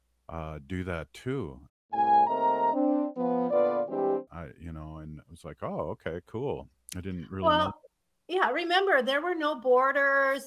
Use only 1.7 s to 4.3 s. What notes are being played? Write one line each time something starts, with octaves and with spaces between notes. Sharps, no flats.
C2 A2 G#5
D#2 A3 C4 A#4 D#5 A#5
C4 D4
F3 B3
A#2 D3 B3 F4 B4 D5
E3 G3 G#3 C4 D4 G4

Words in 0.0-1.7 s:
uh, do that too.